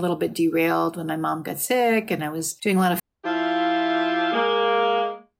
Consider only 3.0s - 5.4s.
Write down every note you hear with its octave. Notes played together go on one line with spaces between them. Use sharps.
F3 E4 F4 G4 E5 F5
G#3 A#3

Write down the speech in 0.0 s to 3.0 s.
little bit derailed when my mom got sick, and I was doing a lot of